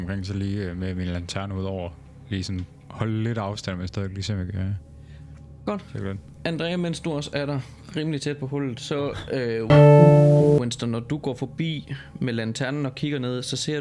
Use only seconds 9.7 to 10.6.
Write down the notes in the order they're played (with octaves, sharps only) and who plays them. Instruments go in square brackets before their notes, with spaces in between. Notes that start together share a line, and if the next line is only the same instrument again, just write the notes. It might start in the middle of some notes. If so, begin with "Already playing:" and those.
Already playing: [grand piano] D3 [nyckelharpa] A4
[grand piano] F3
D3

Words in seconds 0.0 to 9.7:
omkring, så lige øh, med min lanterne ud over. Lige sådan holde lidt afstand, men stadig lige se, om jeg kan Godt. den. Andrea, mens du også er der rimelig tæt på hullet, så øh,